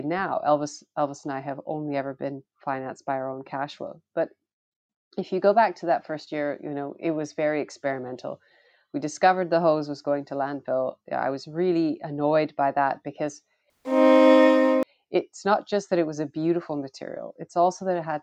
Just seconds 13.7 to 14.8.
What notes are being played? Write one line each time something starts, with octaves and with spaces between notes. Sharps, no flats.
C4 D#4